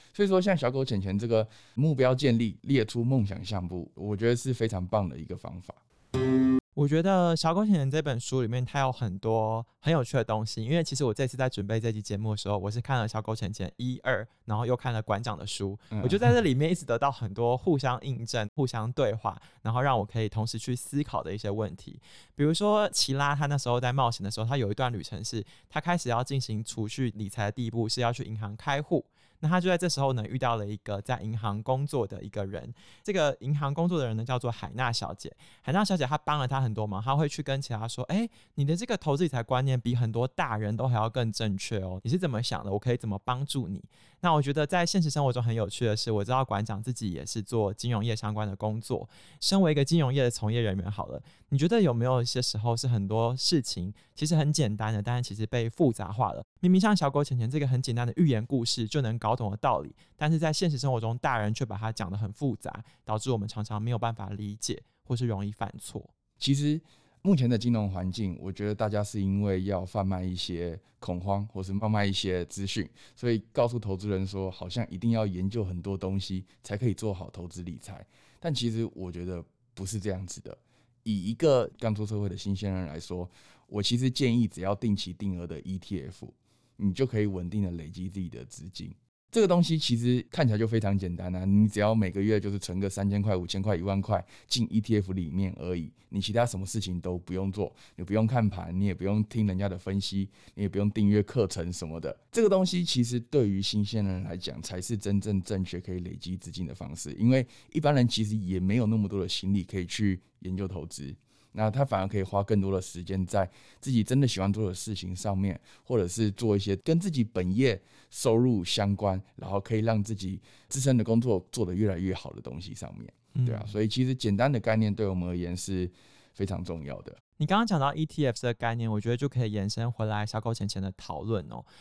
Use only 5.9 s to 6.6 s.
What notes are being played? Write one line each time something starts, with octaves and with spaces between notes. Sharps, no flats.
C3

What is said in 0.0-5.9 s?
所以说，像小狗钱钱这个目标建立、列出梦想项目，我觉得是非常棒的一个方法。